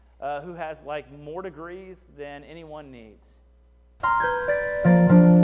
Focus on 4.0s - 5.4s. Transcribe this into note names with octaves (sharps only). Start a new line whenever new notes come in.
A#5 C6 F6
B4 G6 G#6
D5 A6 B6
F3 A#3 D5 A6
F3 D4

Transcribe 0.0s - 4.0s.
uh, who has like more degrees than anyone needs,